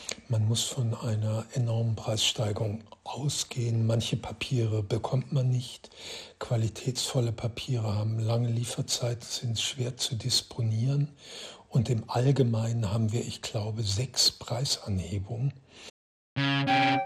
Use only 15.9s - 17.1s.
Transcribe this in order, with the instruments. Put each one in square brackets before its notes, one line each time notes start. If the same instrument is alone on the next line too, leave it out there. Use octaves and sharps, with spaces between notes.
[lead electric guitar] C#3
[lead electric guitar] C3 C#4 [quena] G5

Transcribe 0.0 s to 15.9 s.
Man muss von einer enormen Preissteigerung ausgehen. Manche Papiere bekommt man nicht. Qualitätsvolle Papiere haben lange Lieferzeiten, sind schwer zu disponieren. Und im Allgemeinen haben wir, ich glaube, sechs Preisanhebungen.